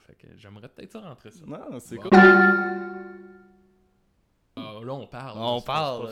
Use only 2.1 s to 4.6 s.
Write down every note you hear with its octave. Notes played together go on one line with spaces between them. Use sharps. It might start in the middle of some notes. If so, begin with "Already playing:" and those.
G3 F4 F#4 F#5 F6 A6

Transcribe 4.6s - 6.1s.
Là, on parle. On parle.